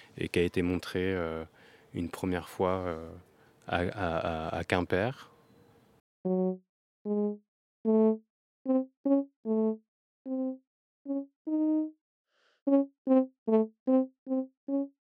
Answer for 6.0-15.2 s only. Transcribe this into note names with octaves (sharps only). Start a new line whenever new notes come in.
F#3
G#3
A3
C4
C#4
A3
C4
C#4
D#4
C#4
C4
A3
C4
C4
C#4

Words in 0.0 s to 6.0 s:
et, qui a été montré une première fois à, Quimper.